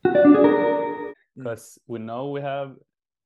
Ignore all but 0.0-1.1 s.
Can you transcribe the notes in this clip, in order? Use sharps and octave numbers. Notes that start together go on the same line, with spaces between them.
F#4
D5
D4
G#4
A#4